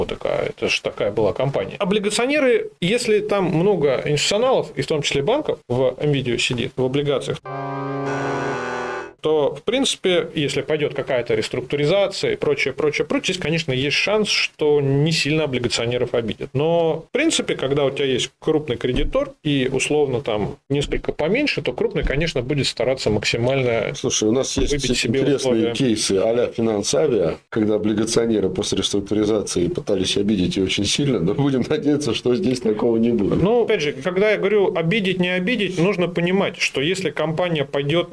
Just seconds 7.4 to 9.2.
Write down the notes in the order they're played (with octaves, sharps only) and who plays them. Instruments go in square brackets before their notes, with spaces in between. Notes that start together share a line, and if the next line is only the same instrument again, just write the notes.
[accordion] C#3 [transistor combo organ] G4 C5 D5
[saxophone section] E2 B2